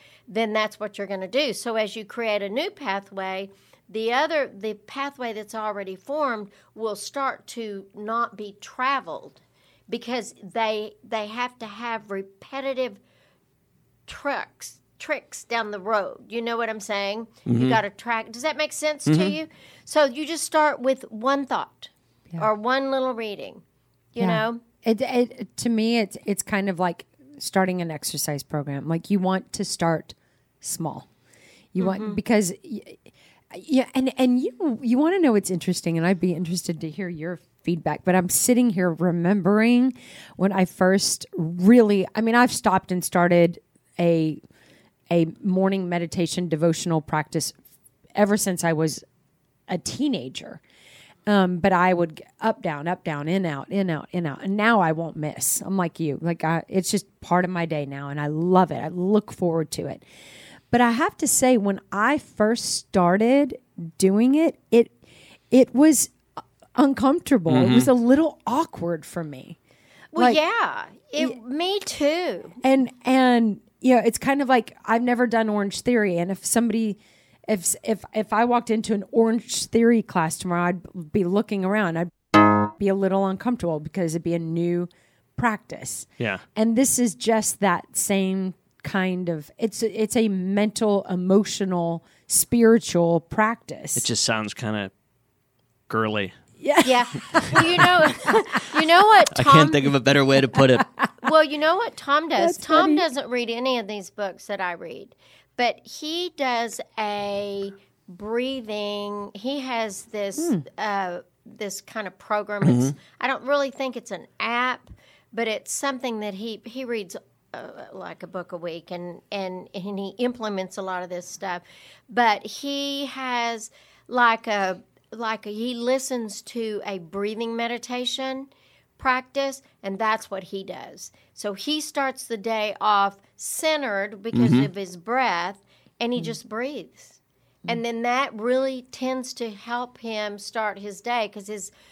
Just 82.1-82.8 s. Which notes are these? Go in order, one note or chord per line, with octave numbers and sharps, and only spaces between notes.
G#2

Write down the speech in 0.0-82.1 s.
then that's what you're going to do. So as you create a new pathway, the other the pathway that's already formed will start to not be traveled because they they have to have repetitive tricks tricks down the road. You know what I'm saying? You mm-hmm. got to track. Does that make sense to mm-hmm. you? So you just start with one thought or one little reading. You Yeah. know? It, it to me it's it's kind of like starting an exercise program. Like you want to start small. You want mm-hmm. because yeah, and and you you want to know what's interesting, and I'd be interested to hear your feedback. But I'm sitting here remembering when I first really. I mean, I've stopped and started a a morning meditation devotional practice ever since I was a teenager. Um, but I would up, down, up, down, in, out, in, out, in, out. And now I won't miss. I'm like you. Like I, it's just part of my day now, and I love it. I look forward to it. But I have to say, when I first started doing it, it it was uncomfortable. It was a little awkward for me. Well, Like- yeah. It, me too. and and you know it's kind of like i've never done Orangetheory and if somebody if if if i walked into an Orangetheory class tomorrow i'd be looking around i'd